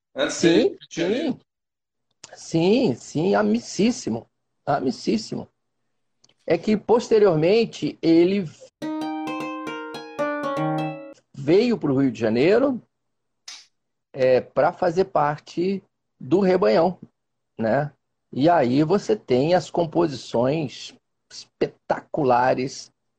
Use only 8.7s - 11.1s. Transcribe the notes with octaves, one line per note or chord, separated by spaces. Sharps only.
D#4
G5
C5
C5
A#4
G#5
D4
C#4
D#3
E5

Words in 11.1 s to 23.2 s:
veio para o Rio de Janeiro é, para fazer parte do Rebanhão, né? E aí você tem as composições espetaculares